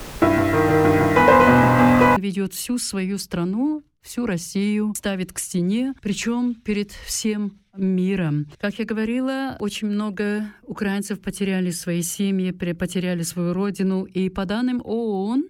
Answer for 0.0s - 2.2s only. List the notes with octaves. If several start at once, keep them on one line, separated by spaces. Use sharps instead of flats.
G2 E4
G2
D#3
D#3
G2
G2
E2 B4
E2 C5
B4
B2
B2
E2
B4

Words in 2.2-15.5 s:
ведет всю свою страну всю Россию ставит к стене, причем перед всем миром. Как я говорила, очень много украинцев потеряли свои семьи, потеряли свою родину. И по данным ООН